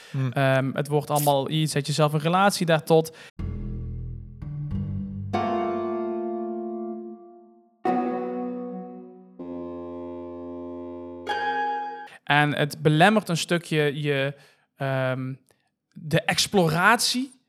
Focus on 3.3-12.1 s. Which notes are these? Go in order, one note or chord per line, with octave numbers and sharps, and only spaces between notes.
E1
D3
G2 D3
A3 A#3 F4 F#5
F#3 B3 F#4
F2
A#4 G#5 G6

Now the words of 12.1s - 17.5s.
En het belemmert een stukje je, ehm, de exploratie